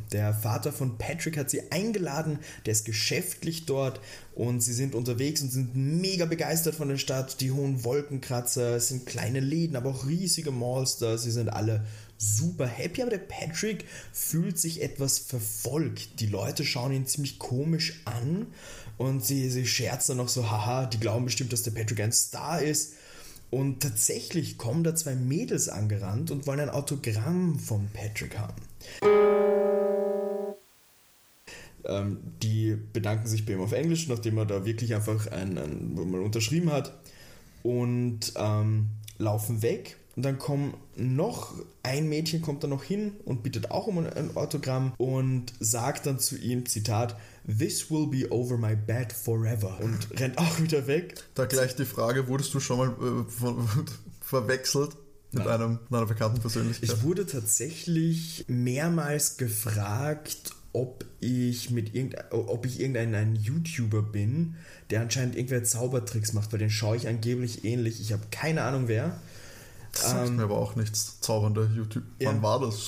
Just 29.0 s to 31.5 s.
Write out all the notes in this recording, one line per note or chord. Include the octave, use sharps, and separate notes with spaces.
G3 G#3